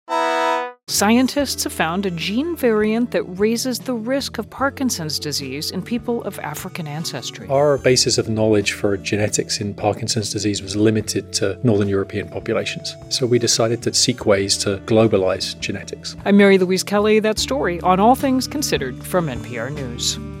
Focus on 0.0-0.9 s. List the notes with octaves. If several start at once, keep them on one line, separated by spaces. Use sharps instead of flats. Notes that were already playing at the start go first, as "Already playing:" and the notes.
B3 E4 A#5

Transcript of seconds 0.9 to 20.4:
scientists have found a gene variant that raises the risk of Parkinson's disease in people of African ancestry. Our basis of knowledge for genetics in Parkinson's disease was limited to Northern European populations. So we decided to seek ways to globalize genetics. I'm Mary Louise Kelly. That story on All Things Considered from NPR News.